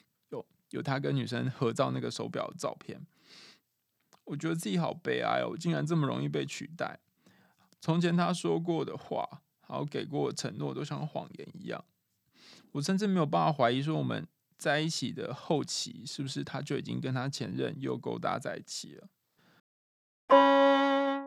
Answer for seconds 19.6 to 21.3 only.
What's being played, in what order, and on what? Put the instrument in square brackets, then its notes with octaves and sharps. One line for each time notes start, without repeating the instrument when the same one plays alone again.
[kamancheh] C#4 [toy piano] C#5 B5 C6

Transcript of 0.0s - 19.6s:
有有他跟女生合照那个手表照片。我觉得自己好悲哀哦，竟然这么容易被取代。从前他说过的话。还有给过我承诺，都像谎言一样。我甚至没有办法怀疑说，我们在一起的后期，是不是他就已经跟他前任又勾搭在一起了？